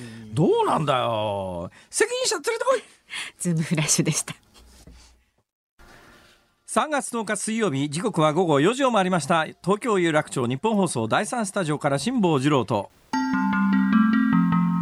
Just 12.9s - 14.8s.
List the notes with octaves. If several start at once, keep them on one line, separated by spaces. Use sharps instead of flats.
C4 A5
G3
G3
C4
A3
C4
F3
F3